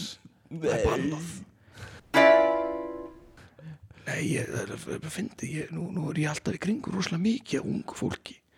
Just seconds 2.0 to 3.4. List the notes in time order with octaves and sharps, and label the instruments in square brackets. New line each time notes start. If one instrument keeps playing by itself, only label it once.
[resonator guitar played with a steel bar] C#4 E4 F4 B4 D5 E5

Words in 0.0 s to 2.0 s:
Það er bannað.